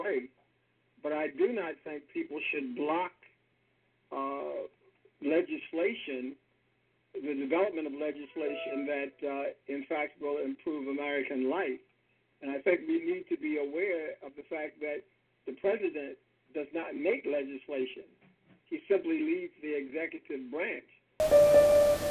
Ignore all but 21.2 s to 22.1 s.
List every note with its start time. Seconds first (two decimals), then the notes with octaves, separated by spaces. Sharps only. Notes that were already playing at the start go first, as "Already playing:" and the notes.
Already playing: D#5
21.31 D5
21.54 D5